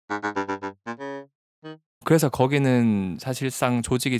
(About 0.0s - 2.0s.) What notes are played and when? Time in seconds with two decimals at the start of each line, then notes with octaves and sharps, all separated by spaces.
0.10 G#2
0.24 G#2
0.37 G2
0.48 G2
0.62 G2
0.87 A#2
1.00 C#3
1.64 D#3